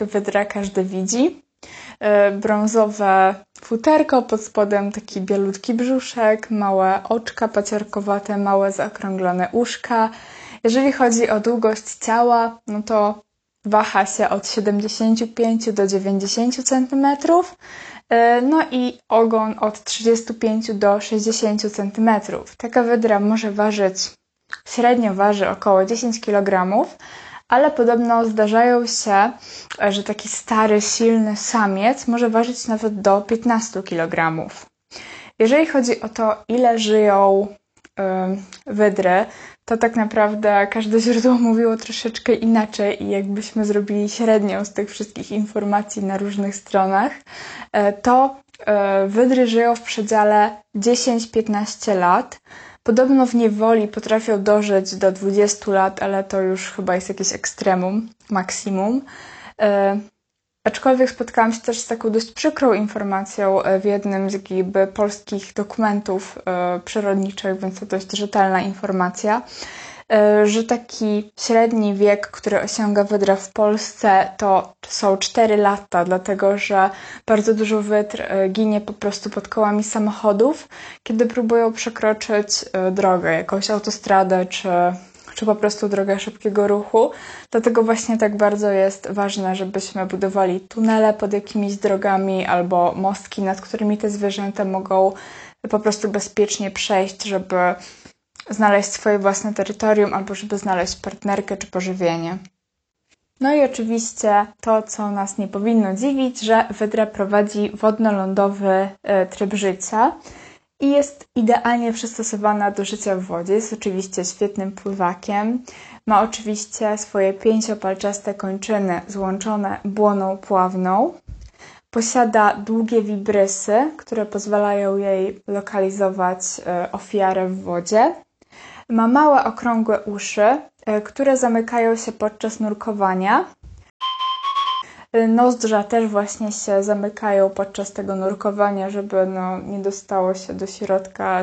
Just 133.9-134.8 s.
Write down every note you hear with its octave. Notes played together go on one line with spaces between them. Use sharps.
C6
C6
C#6
C#6
C6